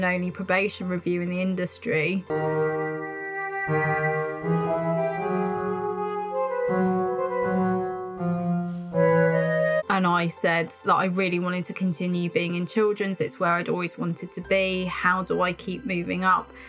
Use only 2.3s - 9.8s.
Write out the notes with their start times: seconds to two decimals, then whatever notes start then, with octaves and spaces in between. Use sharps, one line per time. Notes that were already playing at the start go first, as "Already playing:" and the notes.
Already playing: D#3 G4
2.93 G4
3.68 D#3
4.43 E3 G#4
4.68 E4
4.93 G4
5.18 F#3 G#4
5.93 G#4
6.31 C5
6.49 B4
6.68 F#3
7.06 B4
7.17 C5
7.27 B4
7.43 F#3
8.18 F3
8.92 E3 B4 C#5
9.30 C#5 D#5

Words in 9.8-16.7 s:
And I said that I really wanted to continue being in children's, it's where I'd always wanted to be. How do I keep moving up?